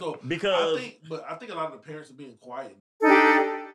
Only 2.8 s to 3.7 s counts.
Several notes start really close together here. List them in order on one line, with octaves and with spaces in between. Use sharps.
A4 D#4 D4 G4